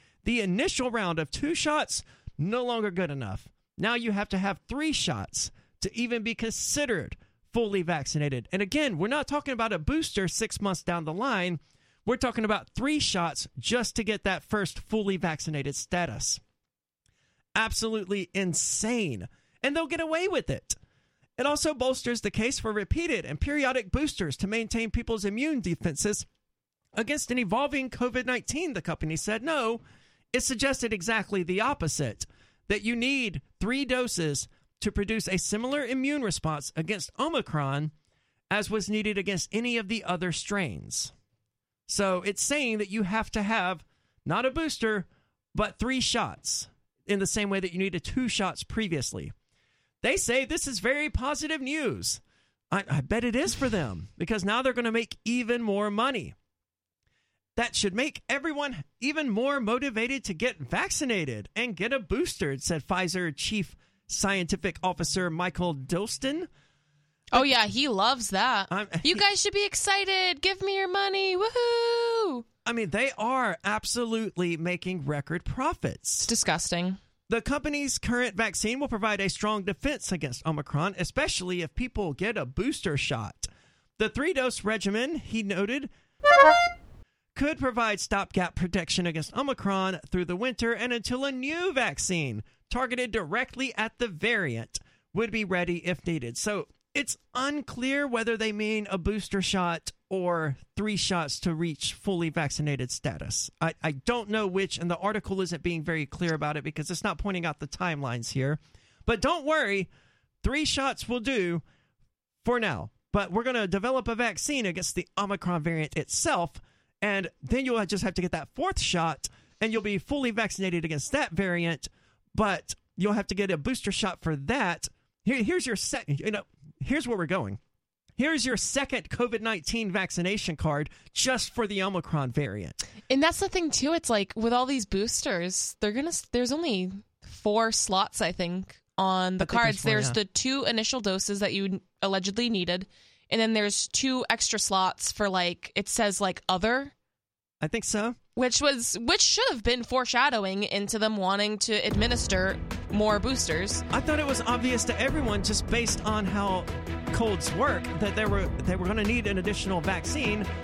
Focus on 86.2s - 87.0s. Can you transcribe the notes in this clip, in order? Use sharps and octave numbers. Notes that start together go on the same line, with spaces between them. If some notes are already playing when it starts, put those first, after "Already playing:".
D5
F5
C#5
D#4
F5